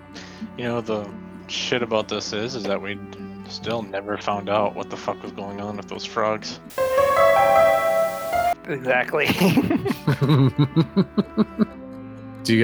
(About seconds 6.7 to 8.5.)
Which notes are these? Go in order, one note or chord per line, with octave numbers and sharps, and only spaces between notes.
C5
C#5
E5
G5
E5
F5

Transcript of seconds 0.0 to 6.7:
You know the shit about this is is that we Still never found out what the fuck was going on with those frogs.